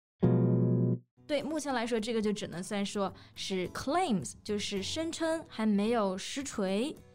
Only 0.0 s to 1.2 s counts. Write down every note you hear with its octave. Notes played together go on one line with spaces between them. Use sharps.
B2 F3 F#3 G#3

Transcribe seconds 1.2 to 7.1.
对，目前来说，这个就只能算说是 claims，就是声称，还没有实锤。